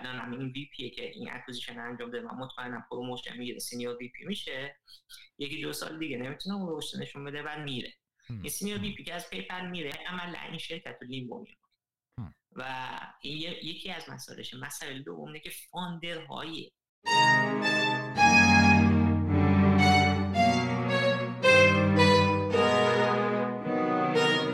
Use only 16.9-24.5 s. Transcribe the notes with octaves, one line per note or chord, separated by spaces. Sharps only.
C3 D#3 G#3 A#5
A5
F#2 D#3 G3 A#3 G#5
F#2 D3 G3
F#5
B2 F#3 A#3 F5
C#5
G2 D#3 G3 C5
B4
B2 G#3 B3 A#4
C3 D#3 F#3 B3
A#4